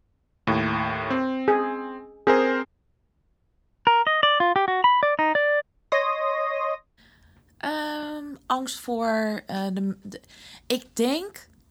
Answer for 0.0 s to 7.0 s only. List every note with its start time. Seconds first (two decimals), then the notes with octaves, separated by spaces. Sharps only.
0.47 D#2 A2
1.10 C4
1.48 G#4
2.27 C4 G#4 A#4 C5
3.87 A#4
4.07 D#5
4.23 D5
4.40 F4
4.56 G4
4.68 F#4
4.84 B5
5.03 D5
5.19 D#4
5.35 D5
5.92 C#5 D#5 C6 D#6 A#6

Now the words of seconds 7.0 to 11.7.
Ehm, angst voor eh, de, de- Ik denk